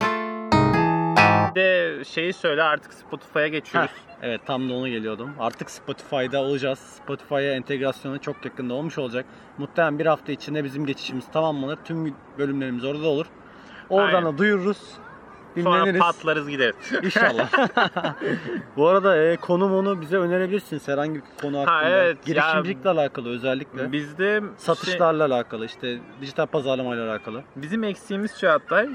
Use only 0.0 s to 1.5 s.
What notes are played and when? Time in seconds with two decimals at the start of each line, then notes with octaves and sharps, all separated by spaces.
0.01 A3 F4 A4
0.52 C2 G#2 D#4
0.73 E3 G#4 A5
1.16 G#2 F#4 G4 A4 G#5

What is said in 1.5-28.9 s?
de şeyi söyle artık Spotify'a geçiyoruz. Heh, evet tam da onu geliyordum. Artık Spotify'da olacağız. Spotify'a entegrasyonu çok yakında olmuş olacak. Muhtemelen bir hafta içinde bizim geçişimiz tamamlanır. Tüm bölümlerimiz orada olur. Oradan Aynen. da duyururuz. Sonra Dinleniriz. patlarız gideriz. İnşallah. Bu arada e, konu onu bize önerebilirsiniz herhangi bir konu hakkında. evet, ya- Girişimcilikle alakalı özellikle. Bizde şey, Satışlarla alakalı işte dijital pazarlamayla alakalı. bizim eksiğimiz şu hatta